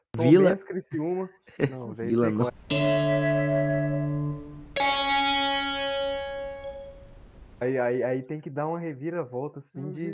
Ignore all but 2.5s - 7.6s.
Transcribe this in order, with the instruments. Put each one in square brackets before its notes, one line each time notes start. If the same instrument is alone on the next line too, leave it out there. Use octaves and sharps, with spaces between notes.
[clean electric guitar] D3 [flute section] C#5 E5
[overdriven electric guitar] C#5 G#5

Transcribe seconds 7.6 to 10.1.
aí, aí, aí tem que dar uma reviravolta, assim, de...